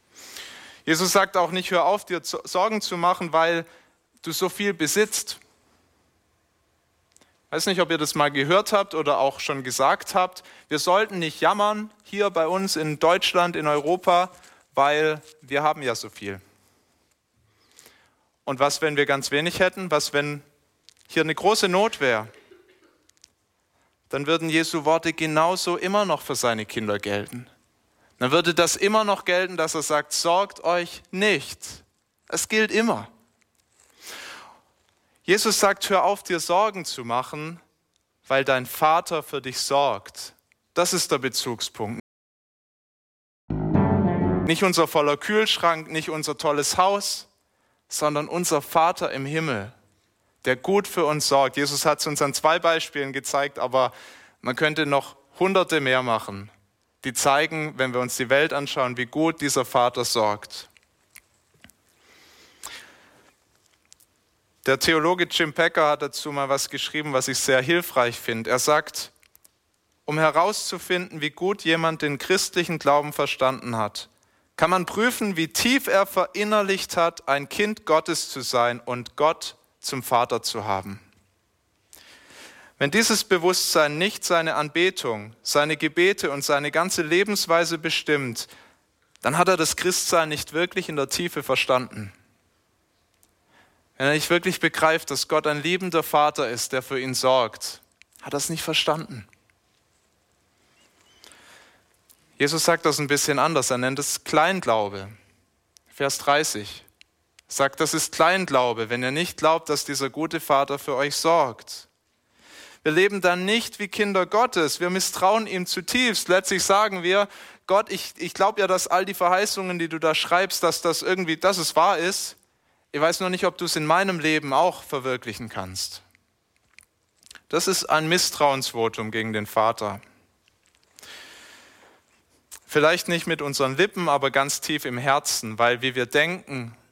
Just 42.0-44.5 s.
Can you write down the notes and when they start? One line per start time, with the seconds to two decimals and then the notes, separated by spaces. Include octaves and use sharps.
43.50 G#1
43.74 F#2 C#3 G3 A3
44.05 F3
44.21 G1 F#2